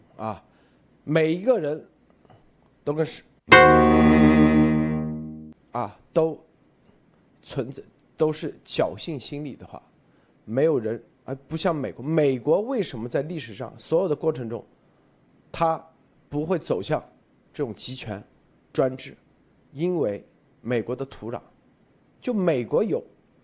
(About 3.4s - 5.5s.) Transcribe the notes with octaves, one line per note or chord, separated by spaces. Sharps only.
D#2 D#3 F#4 C5